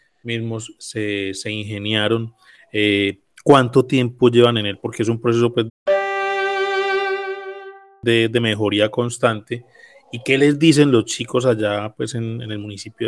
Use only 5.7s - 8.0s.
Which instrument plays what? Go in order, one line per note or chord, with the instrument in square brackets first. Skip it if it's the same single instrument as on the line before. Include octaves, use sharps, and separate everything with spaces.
[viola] G4 [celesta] D5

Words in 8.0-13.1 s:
de, de, mejoría constante. ¿Y qué les dicen los chicos allá pues, en, en el municipio